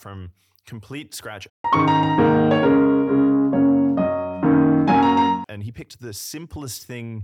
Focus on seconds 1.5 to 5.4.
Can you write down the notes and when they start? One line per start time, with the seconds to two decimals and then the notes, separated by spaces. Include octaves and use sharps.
1.64 A#5
1.72 G#2 D#3 G#3 C#4 C#6
1.88 A#5
2.03 A#5
2.18 G#2 D#3 A#3
2.51 C#5
2.62 C#3 G#3 C#4 A#4
3.07 C#3 G#3 C#4
3.52 F#2 C#3 F#3 A#3 C#4 C#5
3.97 F#2 F#3 C#4 D#5
4.43 F#2 D#3 A#3 C#4
4.87 F#2 F#3 A#3 C#4 G#5
5.03 A#5
5.17 A#5